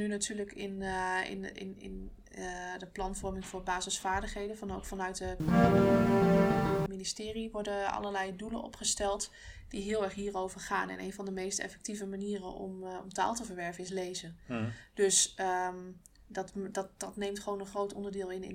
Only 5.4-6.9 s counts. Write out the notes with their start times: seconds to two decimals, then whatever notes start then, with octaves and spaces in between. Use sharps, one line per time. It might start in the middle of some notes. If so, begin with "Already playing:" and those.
Already playing: D#3
5.48 F3 G3 A#3
5.63 A#2
5.71 G3
5.77 A#2
5.92 A3
6.07 A3
6.22 F3
6.36 A3
6.50 D#3
6.65 D#3